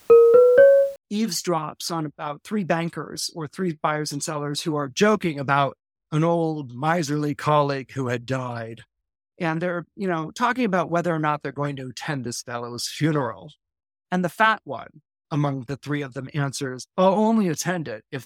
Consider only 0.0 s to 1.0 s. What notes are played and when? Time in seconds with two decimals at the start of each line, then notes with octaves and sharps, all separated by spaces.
0.10 A#4
0.34 B4
0.58 C#5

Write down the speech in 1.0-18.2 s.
eavesdrops on about three bankers or three buyers and sellers who are joking about an old miserly colleague who had died. And they're, you know, talking about whether or not they're going to attend this fellow's funeral. And the fat one among the three of them answers, I'll only attend it if